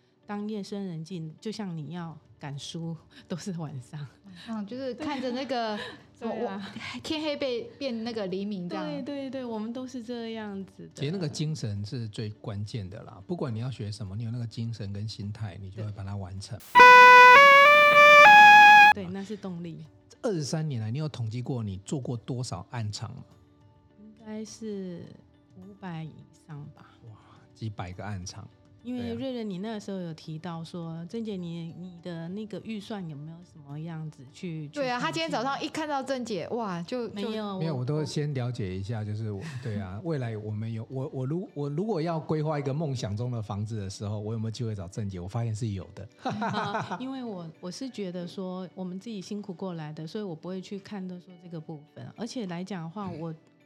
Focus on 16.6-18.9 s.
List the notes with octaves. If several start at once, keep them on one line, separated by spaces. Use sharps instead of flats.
B4
C#5
D5
D5
G#5